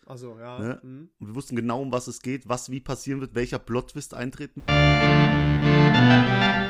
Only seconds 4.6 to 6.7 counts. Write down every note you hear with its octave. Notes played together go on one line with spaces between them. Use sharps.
D2 D5 F5
D3 F3 A3
D2
D3 F3 A3
B2 F5 A5
E5 G5
G3
F5 A5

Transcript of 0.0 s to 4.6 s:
Also, ja. Ne? mhm. Und wir wussten genau, um was es geht, was wie passieren wird, welcher Plot-Twist eintreten